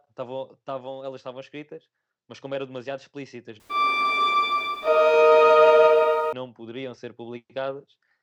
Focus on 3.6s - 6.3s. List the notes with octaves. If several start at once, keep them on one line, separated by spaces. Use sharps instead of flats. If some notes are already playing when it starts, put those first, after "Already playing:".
D6
A#4 D#5